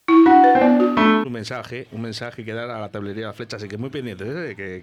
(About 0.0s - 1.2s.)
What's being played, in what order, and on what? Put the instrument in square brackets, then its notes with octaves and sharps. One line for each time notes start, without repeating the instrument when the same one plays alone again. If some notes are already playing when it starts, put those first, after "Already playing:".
[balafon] E4
[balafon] D4 [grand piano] F#4
[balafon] B4
[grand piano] C4
[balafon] B3 [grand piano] D4
[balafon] F#4
[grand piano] A3 [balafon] D4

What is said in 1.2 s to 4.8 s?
un mensaje, un mensaje que dar a la tablería La Flecha, así que muy pendientes, ¿eh? que,